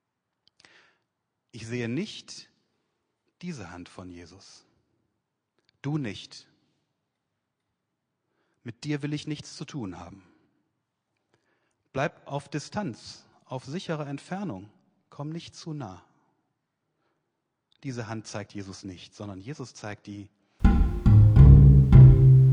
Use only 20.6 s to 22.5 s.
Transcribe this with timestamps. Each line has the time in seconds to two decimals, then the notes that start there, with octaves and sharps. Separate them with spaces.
20.64 F4
21.06 G#2
21.36 C2 C#3
21.92 C3 E4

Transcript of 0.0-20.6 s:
Ich sehe nicht diese Hand von Jesus. Du nicht. Mit dir will ich nichts zu tun haben. Bleib auf Distanz, auf sichere Entfernung. Komm nicht zu nah. Diese Hand zeigt Jesus nicht, sondern Jesus zeigt die